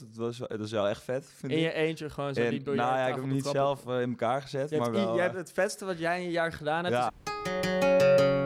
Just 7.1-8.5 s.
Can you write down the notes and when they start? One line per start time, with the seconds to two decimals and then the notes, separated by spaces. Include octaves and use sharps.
7.27 G#4
7.45 F#3
7.63 F#3
7.82 C#4
8.00 C#3
8.18 C#3